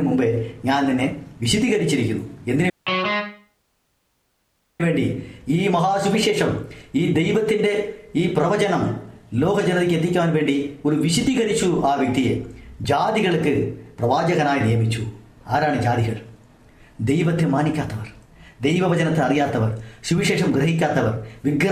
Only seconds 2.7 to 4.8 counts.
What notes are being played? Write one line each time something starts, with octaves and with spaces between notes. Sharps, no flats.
F#3
G#3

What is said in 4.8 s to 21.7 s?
വേണ്ടി? ഈ മഹാസുവിശേഷം ഈ ദൈവത്തിന്റെ ഈ പ്രവചനം ലോക ജനതയ്ക്ക് എത്തിക്കാൻ വേണ്ടി ഒരു വിശദീകരിച്ചു ആ വ്യക്തിയെ ജാതികൾക്ക് പ്രവാചകനായി നിയമിച്ചു. ആരാണ് ജാതികൾ? ദൈവത്തെ മാനിക്കാത്തവർ. ദൈവവചനത്തെ അറിയാത്തവർ സുവിശേഷം ഗ്രഹിക്കാത്തവർ വിഗ്രഹ